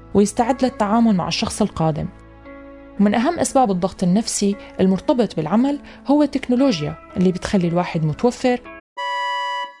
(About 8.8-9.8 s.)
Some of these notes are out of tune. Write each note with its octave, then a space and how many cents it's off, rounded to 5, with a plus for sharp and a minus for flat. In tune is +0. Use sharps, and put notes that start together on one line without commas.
C#5 +35 B5 -5